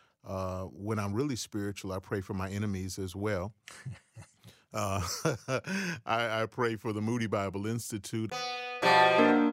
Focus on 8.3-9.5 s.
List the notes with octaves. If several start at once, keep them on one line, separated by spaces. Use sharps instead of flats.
B3
B2 F3 G3
A#3 D4 A#4